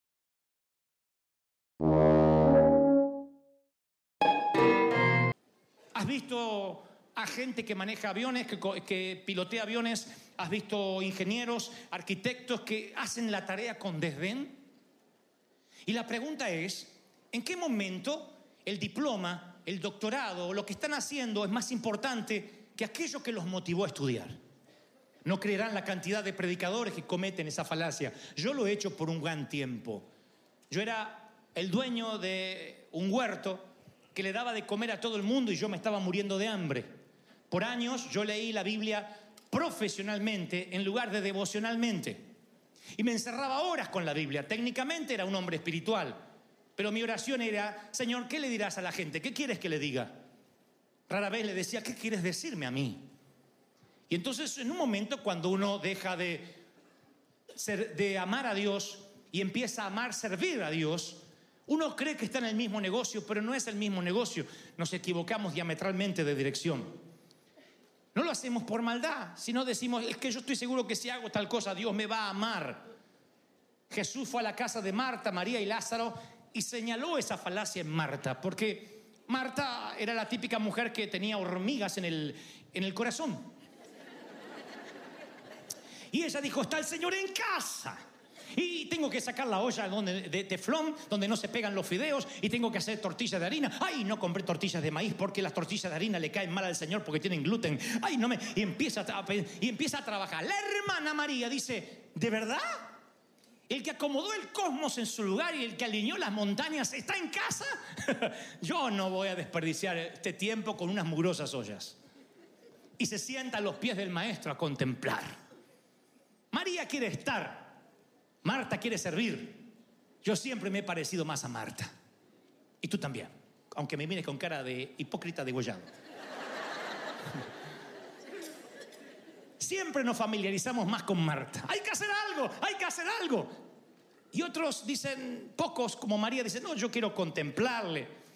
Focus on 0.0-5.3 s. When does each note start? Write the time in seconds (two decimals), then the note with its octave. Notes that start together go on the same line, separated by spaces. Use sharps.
1.81 D#2
2.46 C#4
4.21 G#5
4.54 G3 B3 E4 A#4
4.91 B2 E3 A#3 C5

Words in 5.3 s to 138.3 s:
¿Has visto a gente que maneja aviones, que, que, pilotea aviones? ¿Has visto ingenieros, arquitectos que hacen la tarea con desdén? Y la pregunta es, ¿en qué momento el diploma, el doctorado, lo que están haciendo es más importante que aquello que los motivó a estudiar? No creerán la cantidad de predicadores que cometen esa falacia. Yo lo he hecho por un gran tiempo. Yo era el dueño de un huerto que le daba de comer a todo el mundo y yo me estaba muriendo de hambre. Por años yo leí la Biblia profesionalmente en lugar de devocionalmente. Y me encerraba horas con la Biblia. Técnicamente era un hombre espiritual. Pero mi oración era, Señor, ¿qué le dirás a la gente? ¿Qué quieres que le diga? Rara vez le decía, ¿qué quieres decirme a mí? Y entonces en un momento cuando uno deja de, amar a Dios y empieza a amar servir a Dios, uno cree que está en el mismo negocio, pero no es el mismo negocio. Nos equivocamos diametralmente de dirección. No lo hacemos por maldad, sino decimos, es que yo estoy seguro que si hago tal cosa, Dios me va a amar. Jesús fue a la casa de Marta, María y Lázaro y señaló esa falacia en Marta, porque Marta era la típica mujer que tenía hormigas en el corazón. Y ella dijo, está el Señor en casa. Y tengo que sacar la olla de teflón, donde no se pegan los fideos, y tengo que hacer tortillas de harina. Ay, no compré tortillas de maíz porque las tortillas de harina le caen mal al Señor porque tienen gluten. Ay, no me. Y empieza a, y empieza a trabajar. La hermana María dice: ¿De verdad? El que acomodó el cosmos en su lugar y el que alineó las montañas está en casa. Yo no voy a desperdiciar este tiempo con unas mugrosas ollas. Y se sienta a los pies del maestro a contemplar. María quiere estar, Marta quiere servir. Yo siempre me he parecido más a Marta. Y tú también, aunque me mires con cara de hipócrita degollado. Siempre nos familiarizamos más con Marta. Hay que hacer algo, hay que hacer algo. Y otros dicen, pocos como María, dicen, no, yo quiero contemplarle.